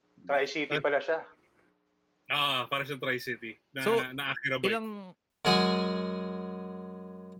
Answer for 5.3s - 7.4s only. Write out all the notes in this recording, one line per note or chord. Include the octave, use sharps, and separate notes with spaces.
F#2 G#3 G#4 F#5 G#5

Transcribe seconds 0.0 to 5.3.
Tri-City pala siya. Ah, para sa Tri-City. Na, So, na bike. Ilang